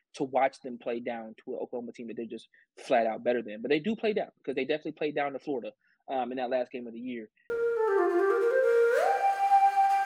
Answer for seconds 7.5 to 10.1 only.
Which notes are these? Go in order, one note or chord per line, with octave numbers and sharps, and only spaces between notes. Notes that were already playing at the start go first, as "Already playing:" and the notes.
Already playing: A#4
A4
G4
F4
F4
G4
A#4
A#4
C5
A#4
G5
G5